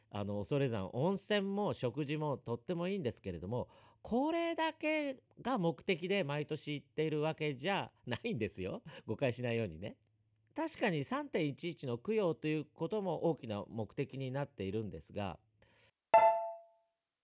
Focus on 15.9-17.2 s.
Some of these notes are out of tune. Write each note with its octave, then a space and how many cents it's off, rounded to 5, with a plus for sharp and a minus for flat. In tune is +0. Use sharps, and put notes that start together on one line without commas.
E5 +40 A5 +0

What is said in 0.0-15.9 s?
あの恐山温泉も食事もとってもいいんですけれどもこれだけが目的で毎年行っているわけじゃないんですよ誤解しないようにね。確かに3.11の供養ということも大きな目的になっているんですが